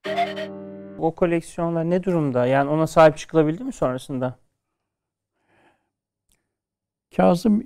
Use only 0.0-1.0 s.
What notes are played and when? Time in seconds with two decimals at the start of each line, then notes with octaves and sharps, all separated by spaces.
0.05 G2 D#3 G3 D4 G4 D#5
0.15 F5
0.25 D#5
0.36 D#5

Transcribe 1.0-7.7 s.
o koleksiyonlar ne durumda? Yani ona sahip çıkılabildi mi sonrasında? Kazım